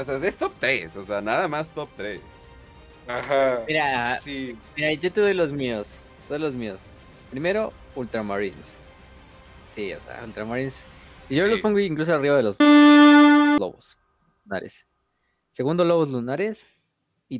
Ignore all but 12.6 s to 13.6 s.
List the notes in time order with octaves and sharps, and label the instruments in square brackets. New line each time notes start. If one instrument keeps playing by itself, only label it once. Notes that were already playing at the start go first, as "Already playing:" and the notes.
Already playing: [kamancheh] D4